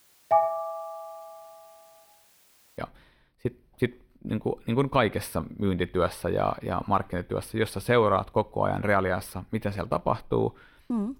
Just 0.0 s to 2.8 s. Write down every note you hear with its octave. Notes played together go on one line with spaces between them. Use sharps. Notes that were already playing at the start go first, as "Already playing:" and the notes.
E5 G#5 D6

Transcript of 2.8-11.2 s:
Ja sitten sit, niin kuin, niin kuin kaikessa myyntityössä ja, ja markkinatyössä, jossa seuraat koko ajan reaaliassa, mitä siellä tapahtuu, mm.